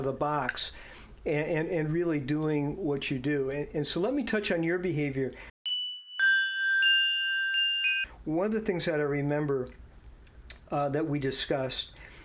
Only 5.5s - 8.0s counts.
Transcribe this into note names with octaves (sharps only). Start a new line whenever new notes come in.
F#7
G6
F7
F7
D#7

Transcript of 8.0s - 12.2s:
One of the things that I remember uh, that we discussed